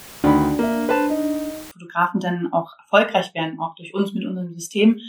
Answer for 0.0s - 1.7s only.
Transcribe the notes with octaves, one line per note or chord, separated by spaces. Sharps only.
D2 D#3 D4 B5
A#3 E5
B4 C5 A5
D#4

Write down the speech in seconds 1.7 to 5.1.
Fotografen dann auch erfolgreich werden, auch durch uns mit unserem System.